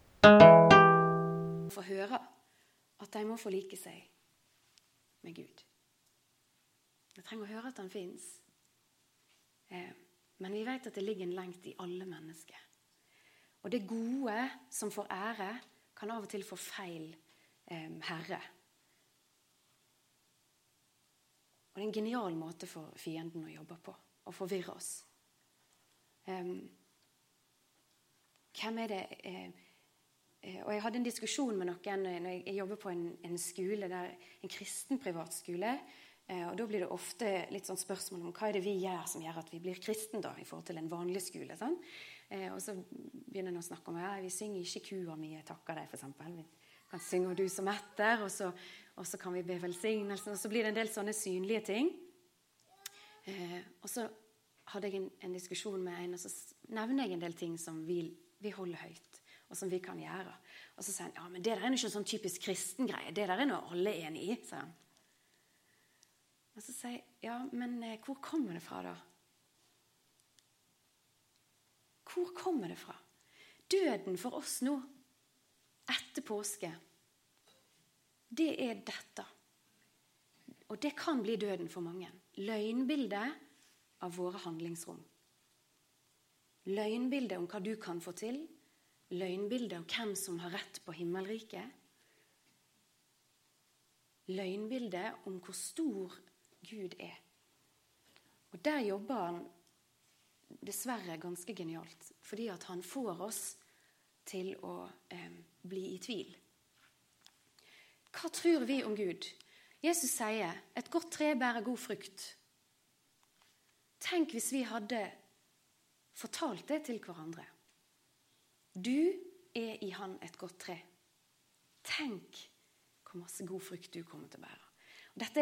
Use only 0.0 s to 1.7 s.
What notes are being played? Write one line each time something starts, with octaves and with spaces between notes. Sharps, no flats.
G#3
E3
G4